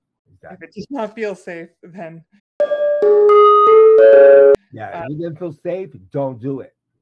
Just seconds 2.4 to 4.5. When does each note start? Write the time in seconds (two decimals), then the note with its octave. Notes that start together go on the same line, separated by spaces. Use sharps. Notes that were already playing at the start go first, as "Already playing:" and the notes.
2.60 D5
3.02 G#4
3.29 D#6
3.67 A4
3.98 C#5
4.13 G#4